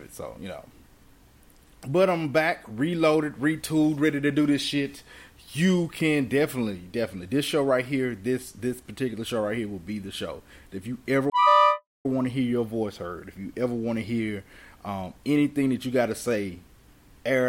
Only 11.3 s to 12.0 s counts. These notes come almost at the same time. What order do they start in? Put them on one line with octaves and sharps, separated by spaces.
B5 D6 D#6 D5